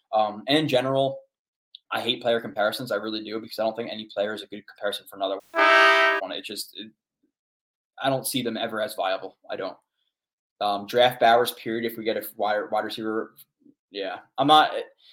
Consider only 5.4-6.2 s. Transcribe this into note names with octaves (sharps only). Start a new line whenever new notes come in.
D#4 E4 G4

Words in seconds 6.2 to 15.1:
one. It just it, I don't see them ever as viable. I don't. Um, draft Bowers, period. If we get a wide, wide receiver, yeah, I'm not.